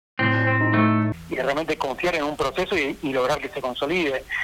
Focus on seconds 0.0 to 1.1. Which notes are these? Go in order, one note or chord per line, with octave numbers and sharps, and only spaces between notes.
A2 C4
C4
D#4
A3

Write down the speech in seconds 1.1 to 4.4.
y realmente confiar en un proceso y, lograr que se consolide.